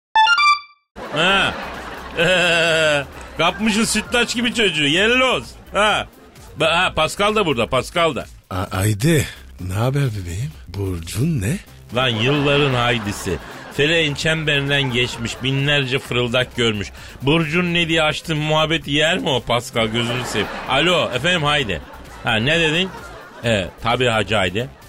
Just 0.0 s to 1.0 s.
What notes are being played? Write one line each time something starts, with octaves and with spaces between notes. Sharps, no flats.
A5
F6
D6